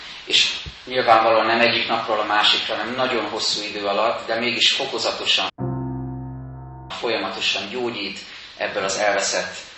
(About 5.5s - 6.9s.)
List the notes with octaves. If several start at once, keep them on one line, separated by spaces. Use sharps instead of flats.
C2 C3 F3 C4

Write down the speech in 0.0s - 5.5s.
és nyilvánvalóan nem egyik napról a másikra, hanem nagyon hosszú idő alatt, de mégis fokozatosan,